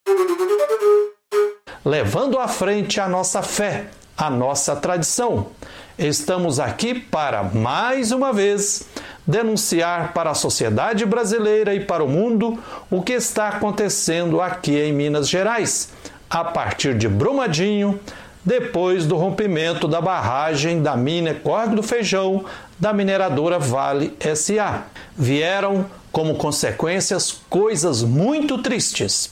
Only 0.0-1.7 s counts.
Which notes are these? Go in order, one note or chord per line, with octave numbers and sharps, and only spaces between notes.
G4
F#4
F4
F#4
G#4
D5
A4
G#4
G#4